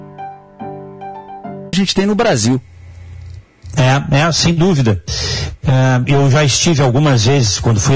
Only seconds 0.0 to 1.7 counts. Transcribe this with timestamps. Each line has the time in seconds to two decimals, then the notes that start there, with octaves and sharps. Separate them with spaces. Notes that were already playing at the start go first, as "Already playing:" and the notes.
Already playing: G2 D3 G3
0.18 G5
0.60 G2 D3 G3 G5
1.01 G5
1.15 A5
1.28 G5
1.44 G2 D3 G3 F5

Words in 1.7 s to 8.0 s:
gente tem no Brasil. É, é, sem dúvida. É, eu já estive algumas vezes quando fui